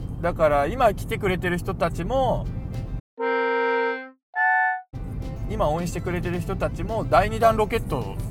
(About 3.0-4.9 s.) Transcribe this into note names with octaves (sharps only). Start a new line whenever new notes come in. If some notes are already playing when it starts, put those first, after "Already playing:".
C4 A#4
F#5 A5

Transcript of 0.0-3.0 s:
だから今来てくれてる人たちも